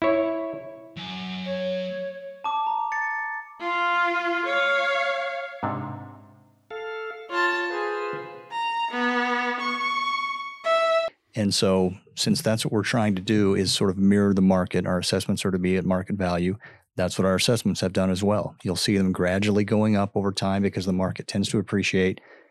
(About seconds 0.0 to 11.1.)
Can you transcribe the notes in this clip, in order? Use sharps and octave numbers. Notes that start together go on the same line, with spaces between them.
E4 C#5
F#3 G#5
C#5
A5 D6
A#5
A6 C#7
F4
C#5 F5
G#2 C3 D4
A4 F5
F4 C#5 A5
F4 G#4 B4 C5
A#5
B3
C#6
E5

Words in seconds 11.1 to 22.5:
And so since that's what we're trying to do is sort of mirror the market, our assessments are to be at market value. That's what our assessments have done as well. You'll see them gradually going up over time because the market tends to appreciate.